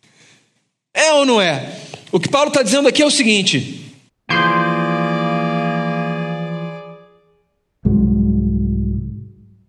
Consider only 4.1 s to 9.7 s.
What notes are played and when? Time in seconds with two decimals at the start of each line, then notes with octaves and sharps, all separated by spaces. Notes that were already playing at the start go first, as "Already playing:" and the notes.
4.30 E3 F3 A#3 G#4 D5 C6 G6
7.85 C2 G#2 F#3 G#3